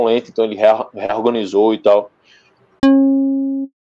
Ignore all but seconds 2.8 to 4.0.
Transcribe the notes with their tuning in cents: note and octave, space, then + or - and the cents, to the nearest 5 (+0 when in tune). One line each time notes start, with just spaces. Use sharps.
C#4 -35